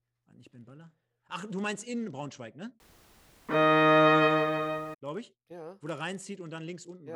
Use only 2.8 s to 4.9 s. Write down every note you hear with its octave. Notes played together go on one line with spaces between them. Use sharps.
D#3 D#5